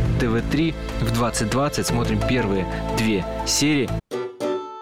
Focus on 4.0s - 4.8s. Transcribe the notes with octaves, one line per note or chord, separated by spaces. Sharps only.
B2 G3 B3 D4
B2 G3 B3 D4 A4